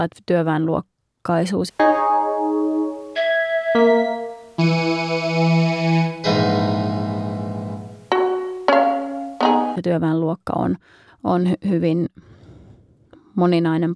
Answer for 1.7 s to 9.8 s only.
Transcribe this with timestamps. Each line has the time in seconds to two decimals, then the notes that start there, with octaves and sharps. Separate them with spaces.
1.79 D#4 G#4 C#5
3.16 E5 G#6
3.75 A#3 B6
4.58 E3 C#7 D#7
6.24 A#1 G#2 E3 D#4 G#4 B4
8.12 F#4
8.68 C#4 F5
9.40 B3 D#4 G#4